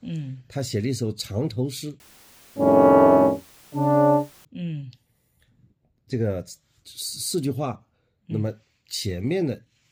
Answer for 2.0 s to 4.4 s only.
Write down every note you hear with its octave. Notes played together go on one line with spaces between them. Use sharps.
F2 A2 D#3 G3 A3 C#4
C#3 D4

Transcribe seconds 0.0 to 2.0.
嗯，他写了一首长头诗。